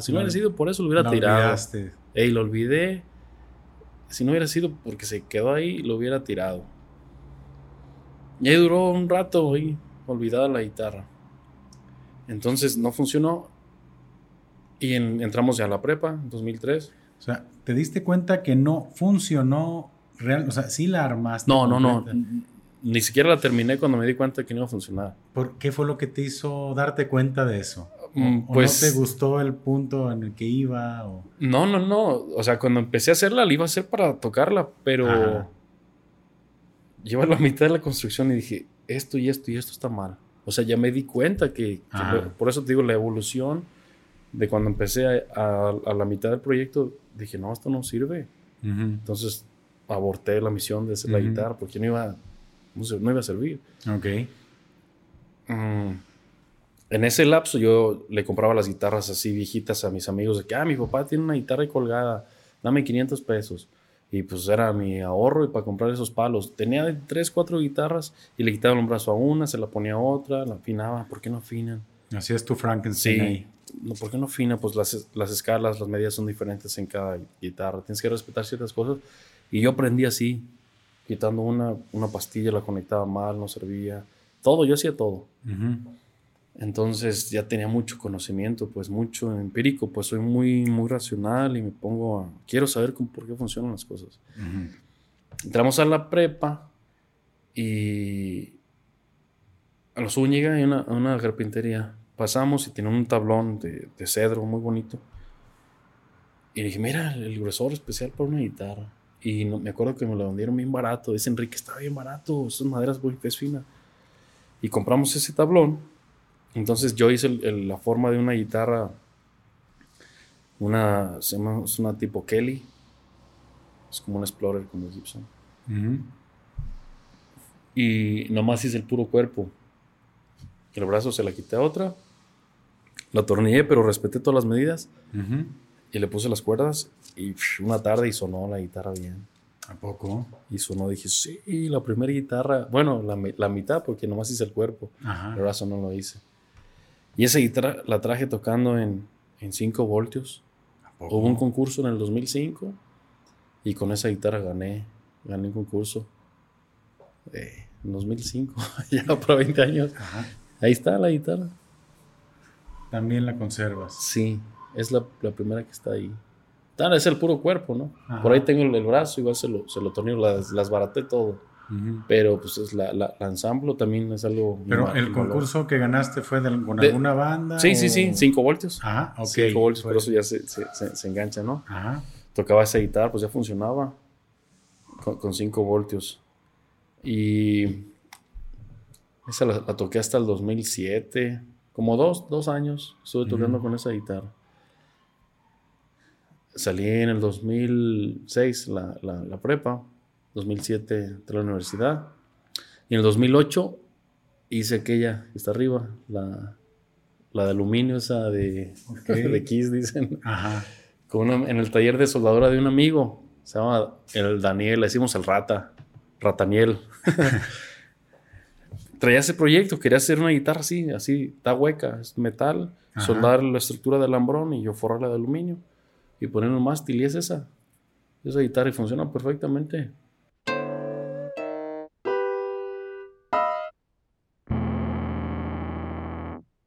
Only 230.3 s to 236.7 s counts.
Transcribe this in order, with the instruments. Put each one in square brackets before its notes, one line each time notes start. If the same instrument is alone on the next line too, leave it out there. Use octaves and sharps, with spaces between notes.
[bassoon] A2 [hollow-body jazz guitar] D3 B3 [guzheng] C5 [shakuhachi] C#5
[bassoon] D#3 [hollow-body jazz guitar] E5
[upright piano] G4 B4
D#5 F5 B5 E6
[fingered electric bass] E2 B2 A3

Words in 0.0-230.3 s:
Si no, hubiera sido por eso, lo hubiera tirado. Y lo olvidé. Si no hubiera sido porque se quedó ahí, lo hubiera tirado. Y ahí duró un rato ahí, olvidada la guitarra. Entonces no funcionó y entramos ya a la prepa, en 2003. O sea, ¿te diste cuenta que no funcionó real? O sea, sí la armaste. No, no, no. Ni siquiera la terminé cuando me di cuenta que no iba a funcionar. ¿Por qué fue lo que te hizo darte cuenta de eso? Mm, pues, no te gustó el punto en el que iba? O... No, no, no. O sea, cuando empecé a hacerla, la iba a hacer para tocarla, pero lleva la mitad de la construcción y dije, esto y esto y esto está mal. O sea, ya me di cuenta que, por eso te digo, la evolución de cuando empecé a, la mitad del proyecto, dije, no, esto no sirve. Entonces aborté la misión de hacer la guitarra porque no iba, no, iba a servir. Ok. Mm. En ese lapso yo le compraba las guitarras así viejitas a mis amigos de que, ah, mi papá tiene una guitarra colgada, dame 500 pesos. Y pues era mi ahorro y para comprar esos palos. Tenía tres, cuatro guitarras y le quitaba un brazo a una, se la ponía a otra, la afinaba. ¿Por qué no afinan? Así es tu Frankenstein. Sí. No, ¿Por qué no afina? Pues las, las escalas, las medidas son diferentes en cada guitarra. Tienes que respetar ciertas cosas. Y yo aprendí así, quitando una, una pastilla, la conectaba mal, no servía. Todo, yo hacía todo. Entonces ya tenía mucho conocimiento, pues mucho empírico, pues soy muy, muy racional y me pongo a... Quiero saber por qué funcionan las cosas. Entramos a la prepa y a los Zúñiga hay una, una carpintería. Pasamos y tiene un tablón de, de, cedro muy bonito. Y dije, mira, el gruesor especial para una guitarra. Y no, me acuerdo que me lo vendieron bien barato. Dice Enrique, está bien barato, esas maderas muy es fina. Y compramos ese tablón entonces yo hice la forma de una guitarra, una, se llama, es una tipo Kelly, es como un Explorer como Gibson. Y nomás hice el puro cuerpo. El brazo se la quité a otra, la atornillé, pero respeté todas las medidas. Y le puse las cuerdas y una tarde y sonó la guitarra bien. ¿A poco? Y sonó, dije, sí, la primera guitarra, bueno, la, la mitad porque nomás hice el cuerpo, el brazo no lo hice. Y esa guitarra la traje tocando en, en 5 voltios. Hubo un concurso en el 2005 y con esa guitarra gané, gané un concurso eh, en 2005, ya por 20 años. Ahí está la guitarra. También la conservas. Sí, es la, la primera que está ahí. es el puro cuerpo, ¿no? Por ahí tengo el, brazo, igual se lo, se lo tornillo, las, las baraté todo. Pero pues es la, la, ensamblo también es algo... Pero el concurso que ganaste fue con alguna banda. Sí, sí, sí, 5 voltios. Ajá, ok. 5 voltios, por eso ya se, se, engancha, ¿no? Ajá. Tocaba esa guitarra, pues ya funcionaba con 5 voltios. Y esa la, toqué hasta el 2007, como dos, dos años estuve tocando con esa guitarra. Salí en el 2006 la, la prepa 2007 entré a la universidad. Y en el 2008 hice aquella que está arriba, la, la de aluminio, esa de, de Kiss, dicen. Ajá. Con en el taller de soldadura de un amigo. Se llama el Daniel, le decimos el Rata, Rataniel. Traía ese proyecto, quería hacer una guitarra así, así, está hueca, es metal, soldar la estructura del alambrón y yo forrarla de aluminio y poner un mástil y es esa. Esa guitarra y funciona perfectamente.